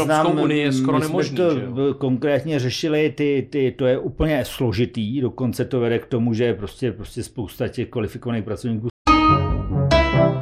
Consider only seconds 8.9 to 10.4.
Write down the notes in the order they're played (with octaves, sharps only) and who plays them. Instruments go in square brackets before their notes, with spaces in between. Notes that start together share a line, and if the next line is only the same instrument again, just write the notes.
[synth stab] G1 [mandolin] D#4
[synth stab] F#2 C#3
G1
F#2 C#3
[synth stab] C#2 [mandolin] E4
[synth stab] C3 E3 G3 C4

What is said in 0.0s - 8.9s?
znám, unii je skoro nemožný. to že jo? konkrétně řešili, ty, ty, to je úplně složitý, dokonce to vede k tomu, že prostě, prostě spousta těch kvalifikovaných pracovníků